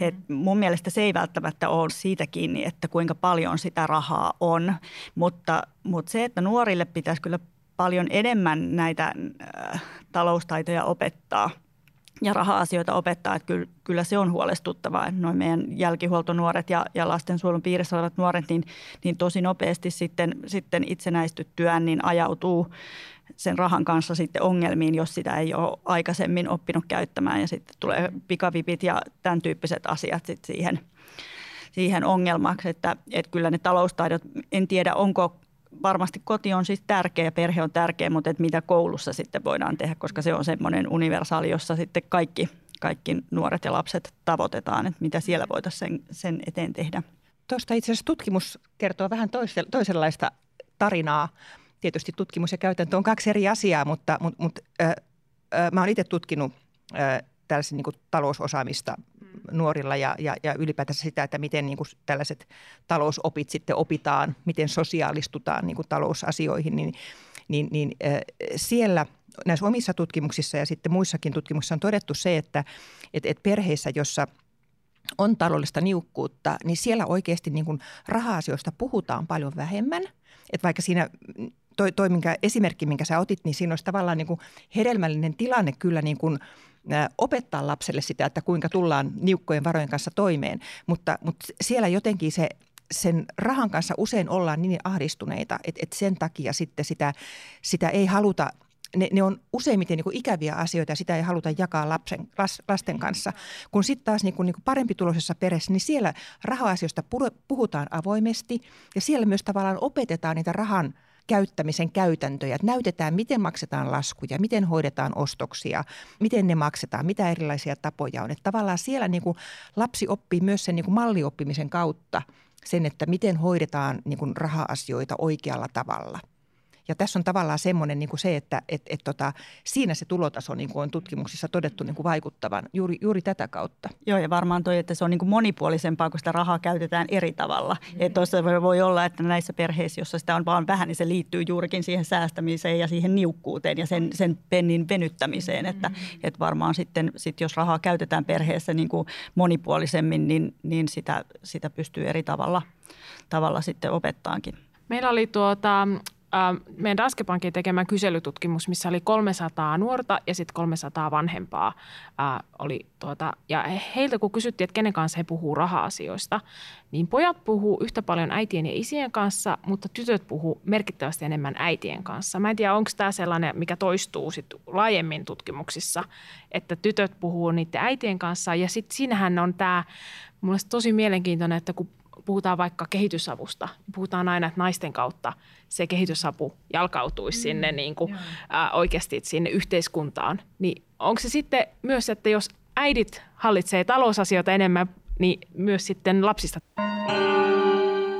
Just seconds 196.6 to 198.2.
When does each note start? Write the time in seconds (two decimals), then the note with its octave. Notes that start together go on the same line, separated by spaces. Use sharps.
196.78 G#3 A#5
197.09 G3 G#3 D4 G4 G5 G#5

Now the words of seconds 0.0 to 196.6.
Et mun mielestä se ei välttämättä ole siitä kiinni, että kuinka paljon sitä rahaa on, mutta, mutta se, että nuorille pitäisi kyllä paljon enemmän näitä äh, taloustaitoja opettaa ja raha-asioita opettaa, että kyllä, kyllä se on huolestuttavaa, että noin meidän jälkihuoltonuoret ja, ja lastensuojelun piirissä olevat nuoret, niin, niin tosi nopeasti sitten, sitten itsenäistyttyään niin ajautuu sen rahan kanssa sitten ongelmiin, jos sitä ei ole aikaisemmin oppinut käyttämään. Ja sitten tulee pikavipit ja tämän tyyppiset asiat sitten siihen, siihen ongelmaksi, että, että kyllä ne taloustaidot, en tiedä onko varmasti koti on siis tärkeä, perhe on tärkeä, mutta että mitä koulussa sitten voidaan tehdä, koska se on semmoinen universaali, jossa sitten kaikki, kaikki nuoret ja lapset tavoitetaan, että mitä siellä voitaisiin sen, sen eteen tehdä. Tuosta itse asiassa tutkimus kertoo vähän toisenlaista tarinaa. Tietysti tutkimus ja käytäntö on kaksi eri asiaa, mutta, mutta, mutta äh, äh, mä olen itse tutkinut äh, tällaisen niin talousosaamista nuorilla ja, ja, ja ylipäätänsä sitä, että miten niin kuin tällaiset talousopit sitten opitaan, miten sosiaalistutaan niin kuin talousasioihin, niin, niin, niin äh, siellä näissä omissa tutkimuksissa ja sitten muissakin tutkimuksissa on todettu se, että et, et perheissä, jossa on taloudellista niukkuutta, niin siellä oikeasti niin kuin raha-asioista puhutaan paljon vähemmän. Että vaikka siinä toi, toi minkä, esimerkki, minkä sä otit, niin siinä olisi tavallaan niin kuin hedelmällinen tilanne kyllä niin kuin– opettaa lapselle sitä, että kuinka tullaan niukkojen varojen kanssa toimeen. Mutta, mutta siellä jotenkin se sen rahan kanssa usein ollaan niin ahdistuneita, että, että sen takia sitten sitä, sitä ei haluta ne, ne on useimmiten niin kuin ikäviä asioita ja sitä ei haluta jakaa lapsen, las, lasten kanssa. Kun sitten taas niin kuin, niin kuin parempi tuloisessa perheessä, niin siellä raha-asioista puhutaan avoimesti ja siellä myös tavallaan opetetaan niitä rahan– käyttämisen käytäntöjä. Että näytetään, miten maksetaan laskuja, miten hoidetaan ostoksia, miten ne maksetaan, mitä erilaisia tapoja on. Että tavallaan siellä niin kuin lapsi oppii myös sen niin kuin mallioppimisen kautta sen, että miten hoidetaan niin kuin raha-asioita oikealla tavalla– ja tässä on tavallaan semmoinen niin kuin se, että et, et tota, siinä se tulotaso niin kuin on tutkimuksissa todettu niin kuin vaikuttavan juuri, juuri tätä kautta. Joo ja varmaan toi, että se on niin kuin monipuolisempaa, kun sitä rahaa käytetään eri tavalla. Mm. Että tuossa voi olla, että näissä perheissä, jossa sitä on vaan vähän, niin se liittyy juurikin siihen säästämiseen ja siihen niukkuuteen ja sen, sen pennin venyttämiseen. Että, mm. että varmaan sitten, sit jos rahaa käytetään perheessä niin kuin monipuolisemmin, niin, niin sitä, sitä pystyy eri tavalla, tavalla sitten opettaankin. Meillä oli tuota, meidän Danske Bankin tekemä kyselytutkimus, missä oli 300 nuorta ja sitten 300 vanhempaa. Ää, äh, oli tuota, ja heiltä kun kysyttiin, että kenen kanssa he puhuu raha-asioista, niin pojat puhuu yhtä paljon äitien ja isien kanssa, mutta tytöt puhuu merkittävästi enemmän äitien kanssa. Mä en tiedä, onko tämä sellainen, mikä toistuu sit laajemmin tutkimuksissa, että tytöt puhuu niiden äitien kanssa. Ja sitten siinähän on tämä, mun tosi mielenkiintoinen, että kun puhutaan vaikka kehitysavusta, niin puhutaan aina, että naisten kautta se kehitysapu jalkautuisi mm, sinne niin kuin, ää, oikeasti sinne yhteiskuntaan. Niin onko se sitten myös, että jos äidit hallitsee talousasioita enemmän, niin myös sitten lapsista